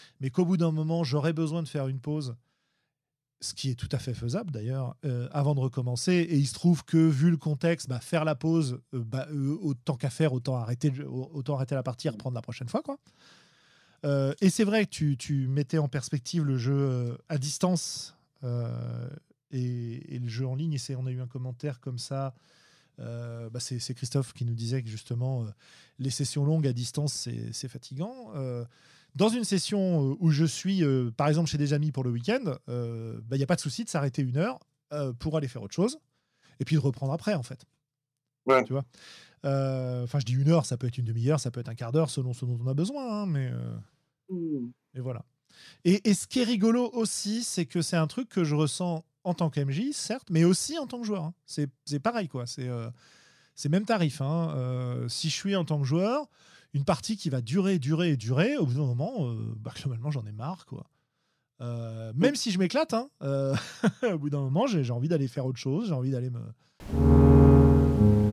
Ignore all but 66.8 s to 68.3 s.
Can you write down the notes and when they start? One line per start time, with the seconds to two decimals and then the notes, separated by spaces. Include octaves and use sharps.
66.92 D#2 C#3
67.95 G#2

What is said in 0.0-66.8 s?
mais qu'au bout d'un moment j'aurais besoin de faire une pause, ce qui est tout à fait faisable d'ailleurs, euh, avant de recommencer. Et il se trouve que vu le contexte, bah, faire la pause, bah, autant qu'à faire, autant arrêter, autant arrêter la partie, et reprendre la prochaine fois, quoi. Euh, et c'est vrai que tu, mettais en perspective le jeu euh, à distance euh, et, et, le jeu en ligne. Et on a eu un commentaire comme ça. Bah c'est Christophe qui nous disait que justement, les sessions longues à distance, c'est fatigant. Dans une session où je suis, par exemple, chez des amis pour le week-end, il n'y bah, a pas de souci de s'arrêter une heure pour aller faire autre chose et puis de reprendre après, en fait. Ouais. Tu vois Enfin, je dis une heure, ça peut être une demi-heure, ça peut être un quart d'heure selon ce dont on a besoin, hein, mais. Mmh. Et voilà. Et, et, ce qui est rigolo aussi, c'est que c'est un truc que je ressens en tant qu'MJ, certes, mais aussi en tant que joueur. Hein. C'est pareil, quoi. C'est euh, même tarif. Hein. Euh, si je suis en tant que joueur, une partie qui va durer, durer et durer, au bout d'un moment, euh, bah, globalement, j'en ai marre, quoi. Euh, même si je m'éclate, hein, au bout d'un moment, j'ai envie d'aller faire autre chose, j'ai envie d'aller me,